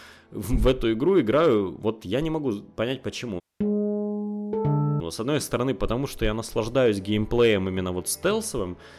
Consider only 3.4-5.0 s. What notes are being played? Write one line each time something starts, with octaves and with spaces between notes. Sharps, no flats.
G#3
A4
D3